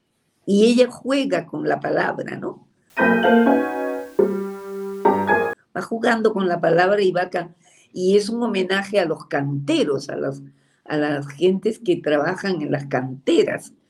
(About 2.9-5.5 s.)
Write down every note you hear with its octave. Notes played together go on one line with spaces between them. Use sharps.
B1 A#3 B5 G6 A#6 D#7
A#3 A4 C5 F5 G6 F#7
C#4 D#4 F#4 B4 G#5
G3
G2 G4 A#5
A#1 G#4 A#4 G#5 G#6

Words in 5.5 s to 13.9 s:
Va jugando con la palabra y va y es un homenaje a los canteros, a las, a las gentes que trabajan en las canteras,